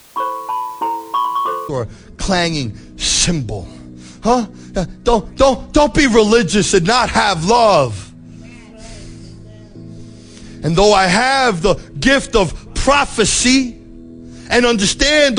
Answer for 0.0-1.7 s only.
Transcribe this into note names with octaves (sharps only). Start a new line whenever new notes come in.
E4 A4 C5 B5 C#6
A5 B5
E4 A4 C5 A#5 C6
B5 C#6
C6
C#6
F4 A4 C5 C6 D6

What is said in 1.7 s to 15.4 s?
or a clanging cymbal. Huh? Uh, don't, don't, don't be religious and not have love. And though I have the gift of prophecy, and understand